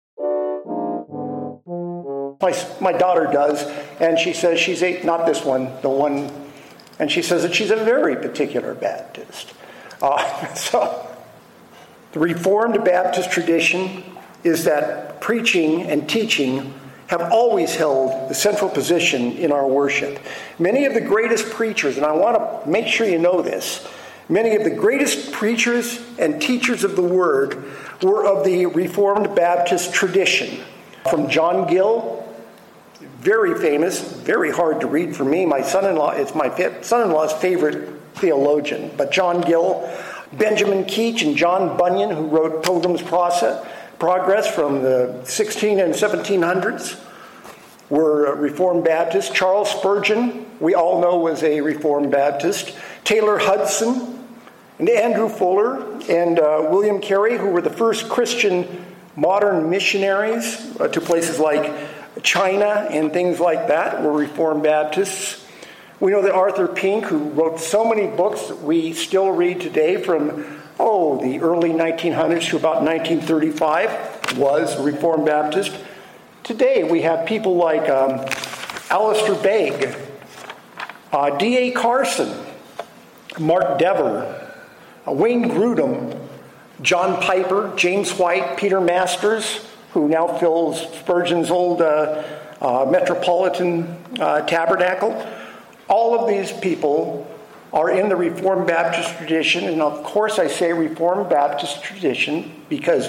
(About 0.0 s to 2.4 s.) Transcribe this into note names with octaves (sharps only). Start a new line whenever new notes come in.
D4 F#4 A4 B4 D5
F3 G#3 A#3 D4 D#4 A#4
G#2 D3 B3
F3
C#3